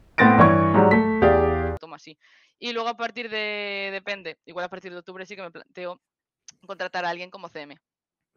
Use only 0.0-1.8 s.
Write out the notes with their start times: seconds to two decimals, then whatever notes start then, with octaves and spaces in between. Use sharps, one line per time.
0.18 A2 B3 C4 A6 A#6 D7
0.38 G2 E3 C#5 C#6
0.74 G#2 F#3 G3
0.91 A3 B6
1.22 E2 G4 G#4 D5 F5